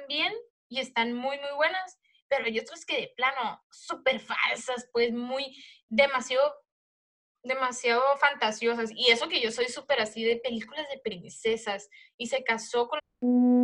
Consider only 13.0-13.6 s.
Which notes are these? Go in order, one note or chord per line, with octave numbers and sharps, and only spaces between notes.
B3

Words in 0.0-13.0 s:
bien y están muy, muy buenas, pero hay otras que de plano, súper falsas, pues muy, demasiado, demasiado fantasiosas. Y eso que yo soy súper así de películas de princesas y se casó con